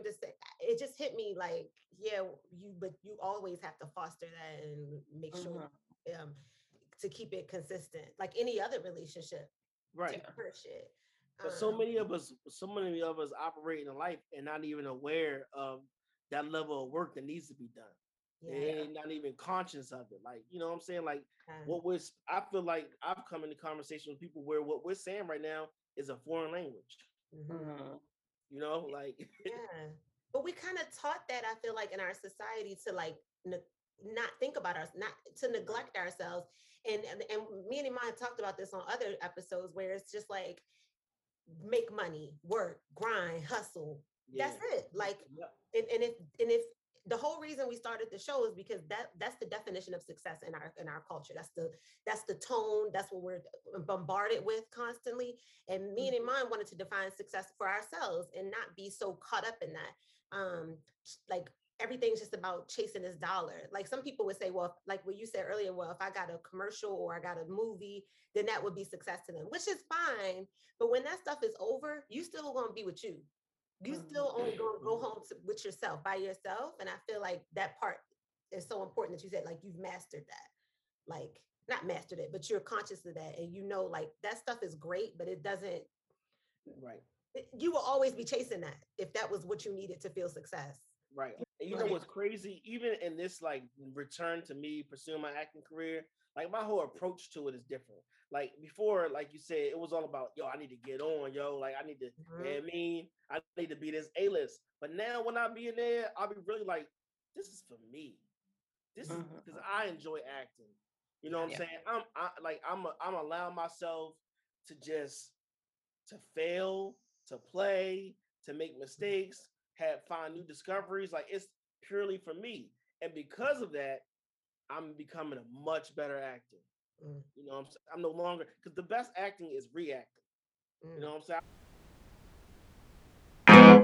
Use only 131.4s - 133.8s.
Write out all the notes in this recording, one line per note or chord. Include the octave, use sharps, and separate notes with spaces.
G#2 F3 B3